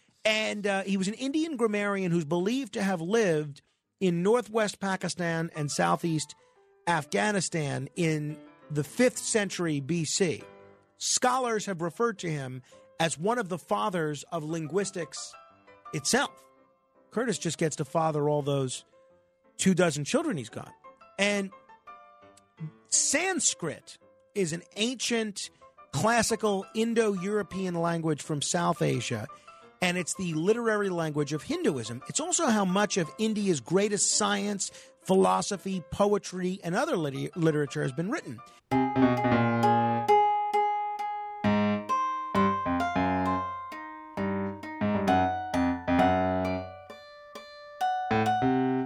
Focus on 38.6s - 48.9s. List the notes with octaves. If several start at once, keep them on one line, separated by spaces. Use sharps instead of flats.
C3 G#4
C3
B2
G#4
B2
A#2
G#4
G#4
G#4
G#4
G#2 D#4
C5
G2 C5
F2
F5
F#2
C5
D#4
G2 D#4
D#4
G#2
G2
F#2 F#5
F2 A5
F2
F#2 F#5
D5
D5
D5
F#5
A2
F#5
C3